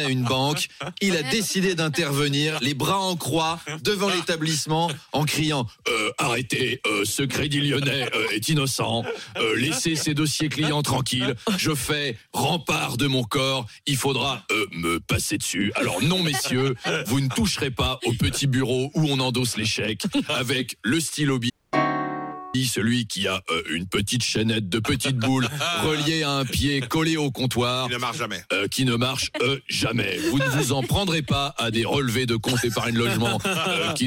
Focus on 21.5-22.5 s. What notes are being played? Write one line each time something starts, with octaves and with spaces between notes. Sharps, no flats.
D3 F#3 A3 C4 D#4 F#4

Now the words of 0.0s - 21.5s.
à une banque, il a décidé d'intervenir, les bras en croix, devant l'établissement, en criant euh, Arrêtez, euh, ce crédit lyonnais est innocent, laissez ces dossiers clients tranquilles, je fais rempart de mon corps, il faudra me passer dessus. Alors non, messieurs, vous ne toucherez pas au petit bureau où on endosse les chèques, avec le stylo